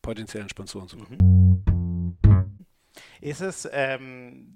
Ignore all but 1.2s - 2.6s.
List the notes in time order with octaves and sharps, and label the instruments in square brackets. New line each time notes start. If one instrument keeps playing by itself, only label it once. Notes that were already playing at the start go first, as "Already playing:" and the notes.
Already playing: [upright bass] F#2
F2
G#2
F#2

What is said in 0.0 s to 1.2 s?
potenziellen Sponsoren zu kommen.